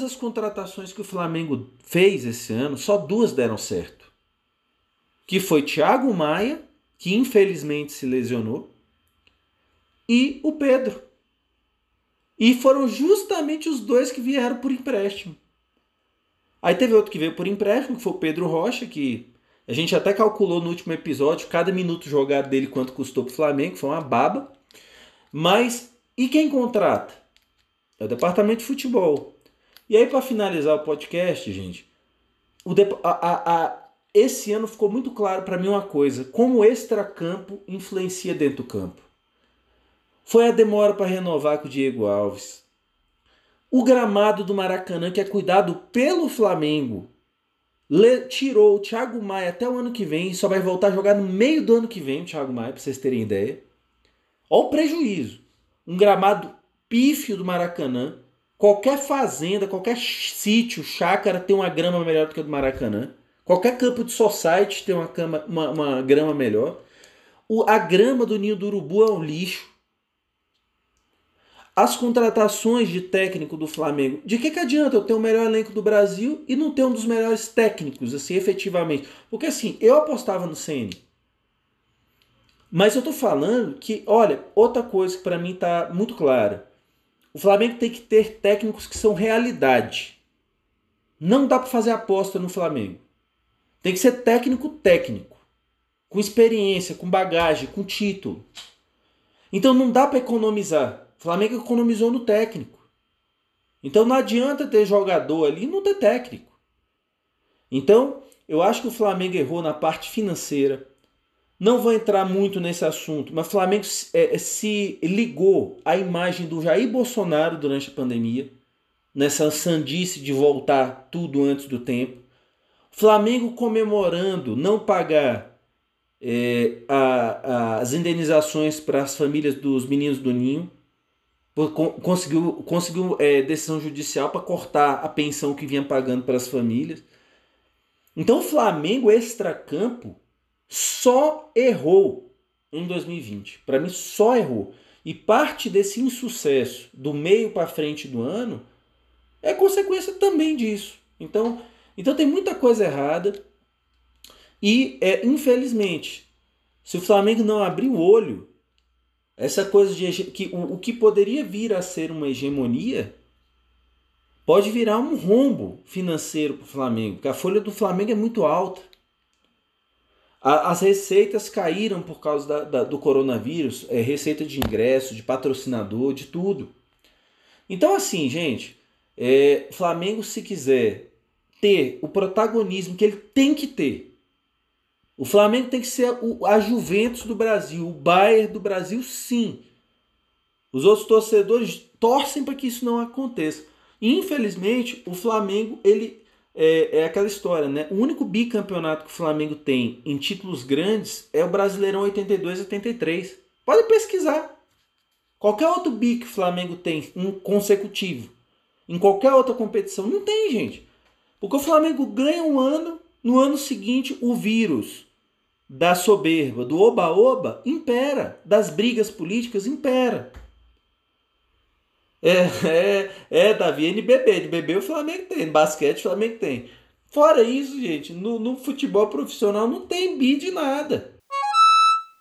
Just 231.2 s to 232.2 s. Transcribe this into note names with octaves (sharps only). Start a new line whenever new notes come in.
C#5
G#5
E6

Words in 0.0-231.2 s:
as contratações que o Flamengo fez esse ano, só duas deram certo. Que foi Thiago Maia, que infelizmente se lesionou, e o Pedro. E foram justamente os dois que vieram por empréstimo. Aí teve outro que veio por empréstimo, que foi o Pedro Rocha, que a gente até calculou no último episódio cada minuto jogado dele quanto custou para o Flamengo, foi uma baba. Mas e quem contrata? É o departamento de futebol. E aí, para finalizar o podcast, gente, o a, a, a, esse ano ficou muito claro para mim uma coisa: como o extracampo influencia dentro do campo. Foi a demora para renovar com o Diego Alves o gramado do Maracanã, que é cuidado pelo Flamengo, tirou o Thiago Maia até o ano que vem e só vai voltar a jogar no meio do ano que vem, o Thiago Maia, para vocês terem ideia. Olha o prejuízo. Um gramado pífio do Maracanã. Qualquer fazenda, qualquer sítio, chácara tem uma grama melhor do que a do Maracanã. Qualquer campo de society tem uma, cama, uma, uma grama melhor. O, a grama do Ninho do Urubu é um lixo. As contratações de técnico do Flamengo. De que, que adianta eu ter o melhor elenco do Brasil e não ter um dos melhores técnicos, assim, efetivamente? Porque assim, eu apostava no CN. Mas eu tô falando que, olha, outra coisa que para mim tá muito clara. O Flamengo tem que ter técnicos que são realidade. Não dá para fazer aposta no Flamengo. Tem que ser técnico técnico, com experiência, com bagagem, com título. Então não dá para economizar. Flamengo economizou no técnico. Então não adianta ter jogador ali e não ter técnico. Então, eu acho que o Flamengo errou na parte financeira. Não vou entrar muito nesse assunto, mas o Flamengo é, é, se ligou à imagem do Jair Bolsonaro durante a pandemia, nessa sandice de voltar tudo antes do tempo. Flamengo comemorando não pagar é, a, a, as indenizações para as famílias dos meninos do Ninho, conseguiu, conseguiu é, decisão judicial para cortar a pensão que vinha pagando para as famílias. Então o Flamengo extra-campo só errou em 2020. Para mim, só errou. E parte desse insucesso do meio para frente do ano é consequência também disso. Então, então tem muita coisa errada. E é, infelizmente, se o Flamengo não abrir o olho, essa coisa de que o, o que poderia vir a ser uma hegemonia pode virar um rombo financeiro para o Flamengo, porque a folha do Flamengo é muito alta. A, as receitas caíram por causa da, da, do coronavírus, é, receita de ingresso, de patrocinador, de tudo. Então, assim, gente, é, Flamengo, se quiser ter o protagonismo que ele tem que ter, o Flamengo tem que ser a Juventus do Brasil, o Bayern do Brasil, sim. Os outros torcedores torcem para que isso não aconteça. Infelizmente, o Flamengo, ele é, é, aquela história, né? O único bicampeonato que o Flamengo tem em títulos grandes é o Brasileirão 82 83. Pode pesquisar. Qualquer outro bi que o Flamengo tem um consecutivo, em qualquer outra competição, não tem, gente. Porque o Flamengo ganha um ano, no ano seguinte o vírus da soberba, do oba-oba, impera, das brigas políticas impera. É, é, é, Davi, NBB. Bebê o Flamengo tem, basquete o Flamengo tem. Fora isso, gente, no, no futebol profissional não tem bi de nada.